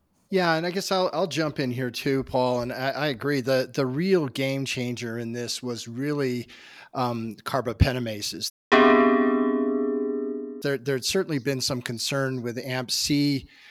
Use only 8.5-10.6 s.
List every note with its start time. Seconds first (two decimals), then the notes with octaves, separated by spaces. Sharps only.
8.72 B3 C4 D4 G4 G#4